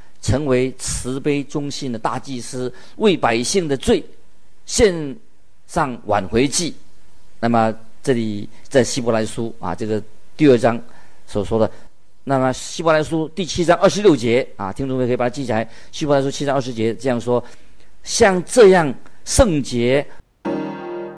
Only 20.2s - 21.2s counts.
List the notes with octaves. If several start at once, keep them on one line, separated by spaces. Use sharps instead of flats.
D#3 F3 G3 C#4 D#4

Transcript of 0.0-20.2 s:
成为慈悲忠信的大祭司，为百姓的罪献上挽回祭。那么这里在希伯来书啊，这个第二章所说的。那么，希伯来书第七章二十六节啊，听众们可以把它记起来。希伯来书七章二十节这样说：像这样圣洁、